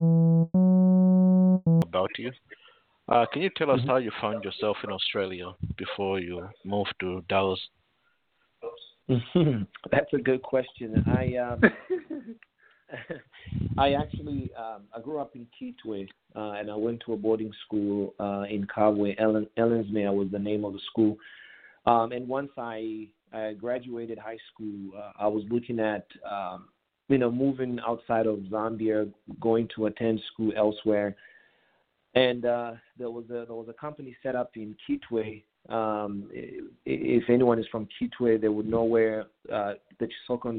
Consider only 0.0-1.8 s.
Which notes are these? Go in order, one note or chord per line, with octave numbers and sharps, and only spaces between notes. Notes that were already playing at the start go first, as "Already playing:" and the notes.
Already playing: E3
F#3
E3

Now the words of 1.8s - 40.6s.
about you. Uh, can you tell us how you found yourself in Australia before you moved to Dallas? That's a good question. I um, I actually um, I grew up in Kitwe, uh, and I went to a boarding school uh, in Kabwe. Ellen, Ellensmere was the name of the school. Um, and once I, I graduated high school, uh, I was looking at um, you know moving outside of Zambia, going to attend school elsewhere. And uh, there was a there was a company set up in Kitwe um, if anyone is from Kitwe, they would know where uh, the Chisokone